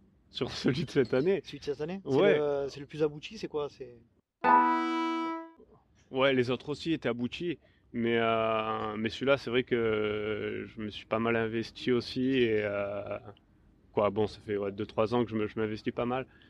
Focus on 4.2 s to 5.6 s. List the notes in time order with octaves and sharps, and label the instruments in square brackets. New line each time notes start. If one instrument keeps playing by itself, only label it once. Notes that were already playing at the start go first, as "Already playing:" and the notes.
[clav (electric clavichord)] B3 [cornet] E4 [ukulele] A5 B5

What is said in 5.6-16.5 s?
Ouais, les autres aussi étaient aboutis. Mais, euh, mais celui-là, c'est vrai que je me suis pas mal investi aussi. Et euh, quoi, bon, ça fait 2-3 ans que je m'investis pas mal.